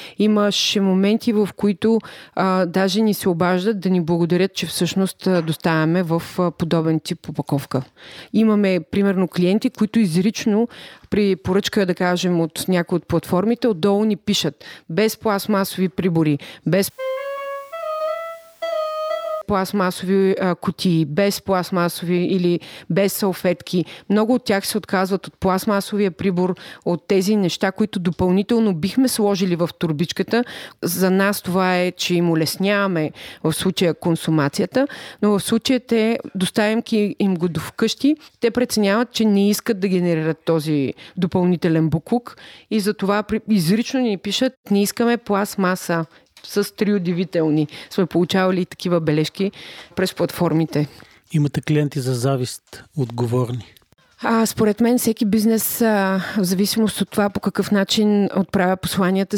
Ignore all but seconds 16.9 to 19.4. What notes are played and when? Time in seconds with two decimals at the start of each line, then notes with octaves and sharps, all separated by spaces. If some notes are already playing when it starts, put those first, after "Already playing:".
16.99 C5
17.18 C#5
17.37 C#5
17.73 E5
17.82 D#5
18.01 D#5
18.07 E5
18.62 E5
18.72 D#5
19.10 E5
19.25 D#5